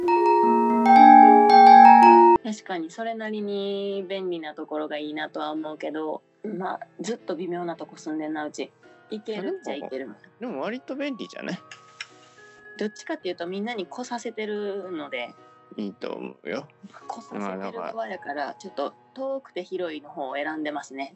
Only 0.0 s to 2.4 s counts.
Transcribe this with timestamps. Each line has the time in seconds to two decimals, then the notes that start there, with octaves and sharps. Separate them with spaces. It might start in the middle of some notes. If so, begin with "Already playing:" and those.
Already playing: F4
0.08 A#5
0.16 G#4
0.26 A#5
0.43 A#3
0.70 A#3
0.86 G5
0.96 D4 G#5
1.23 G#4
1.49 A#3 G5
1.67 G#5
1.76 A#3
1.85 A#5
2.02 F4 A#5